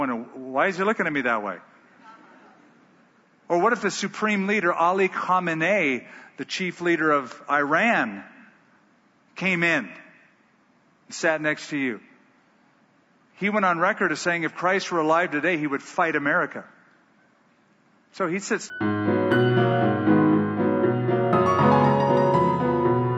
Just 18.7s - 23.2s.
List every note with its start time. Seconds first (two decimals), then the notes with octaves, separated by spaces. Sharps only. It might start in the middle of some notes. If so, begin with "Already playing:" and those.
Already playing: F#6
18.81 G#2
19.05 F#3 B3
19.31 B2 F#6
19.57 F#3 A#3
19.81 G#2
20.07 D#3 G#3 B3
20.33 G#2
20.57 F#3 B3
20.83 B2
21.08 F#3 A#3
21.33 F#2 D#6
21.46 C#6
21.59 C#3 G#3 B3 A#5
21.72 G#5
21.83 C#3 A#5
22.00 A#5
22.09 F#3 B3
22.17 A#5
22.34 F2 B5
22.60 F3 B3
22.85 B2